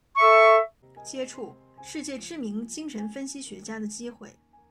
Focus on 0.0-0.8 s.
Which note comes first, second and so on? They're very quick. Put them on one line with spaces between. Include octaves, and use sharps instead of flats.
C#6 E5 A4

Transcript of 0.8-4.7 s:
接触世界知名精神分析学家的机会。